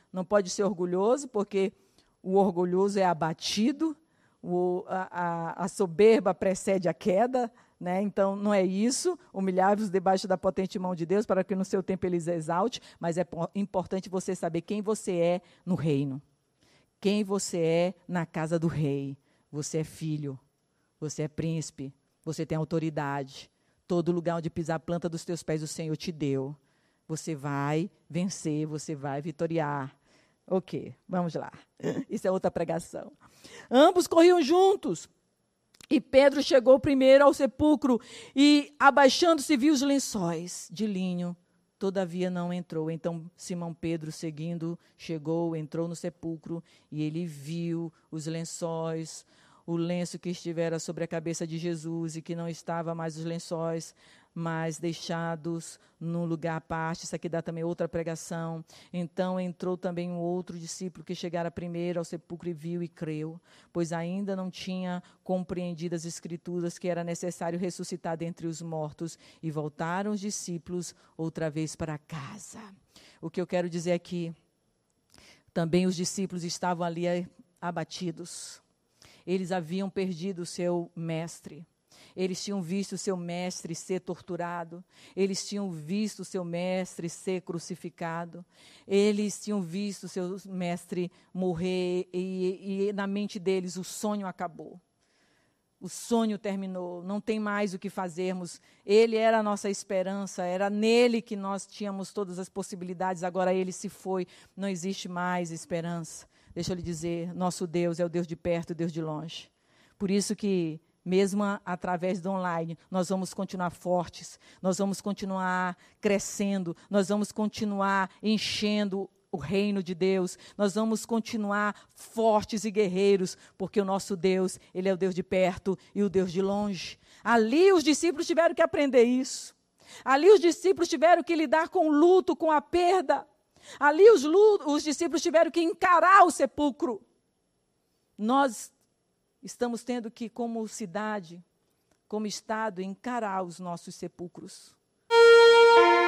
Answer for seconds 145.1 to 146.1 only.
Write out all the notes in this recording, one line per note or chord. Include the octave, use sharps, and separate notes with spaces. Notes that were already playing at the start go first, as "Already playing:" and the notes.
Already playing: A#4
F4